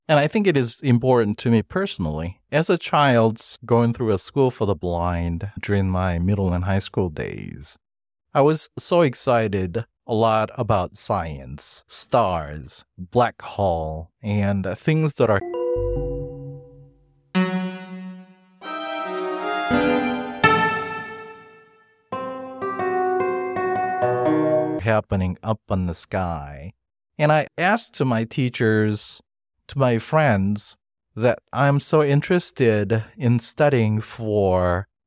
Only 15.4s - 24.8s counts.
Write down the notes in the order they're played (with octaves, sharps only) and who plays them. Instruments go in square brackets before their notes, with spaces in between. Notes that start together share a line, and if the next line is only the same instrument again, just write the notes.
[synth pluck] F4
B4
G1
C#3
F#3
[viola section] D#4 E5 G5
F#3 D#4
[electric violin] G#4 F5
[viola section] D3 G5 [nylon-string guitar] B3 D4
[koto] A4
[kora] C4
G4
F#4
C5
F#4
F#4
B2
D#3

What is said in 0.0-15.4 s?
And I think it is important to me personally. As a child going through a school for the blind during my middle and high school days, I was so excited a lot about science, stars, black hole, and things that are